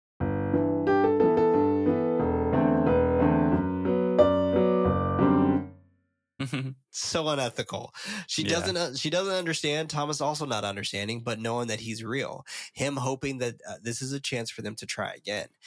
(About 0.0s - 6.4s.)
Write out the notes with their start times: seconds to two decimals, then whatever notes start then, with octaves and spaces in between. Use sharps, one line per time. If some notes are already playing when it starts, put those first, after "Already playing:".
0.20 G1
0.54 G2 E3
0.87 G2 G4
1.04 A4
1.20 E3 B3 A4
1.37 A4
1.54 G2
1.86 E3 B3
2.20 E1
2.53 E2 D3 A3 C4
2.86 E1 B4
3.19 E2 D3 A3 C4
3.52 F#2
3.85 F#3 B3
4.19 F#2 D5
4.53 F#3 B3
4.85 F#1
5.18 F#2 D3 G3 C4